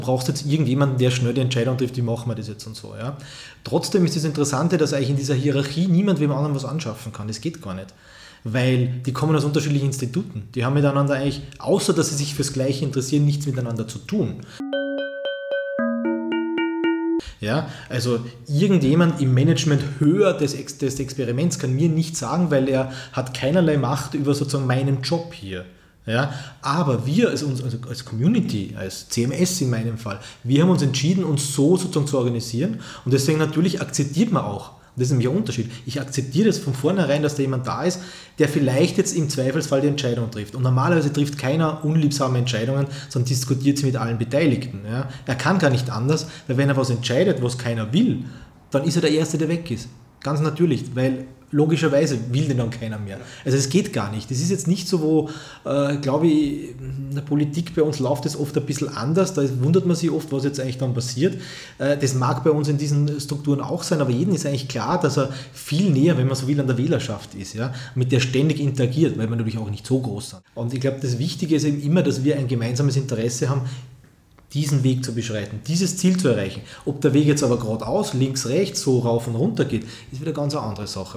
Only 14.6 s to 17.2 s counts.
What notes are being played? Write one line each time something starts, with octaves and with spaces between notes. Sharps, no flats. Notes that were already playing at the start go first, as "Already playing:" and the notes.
Already playing: C#4
C#5
C#5
C#5
C#5
A#3
E4
E4
E4
E4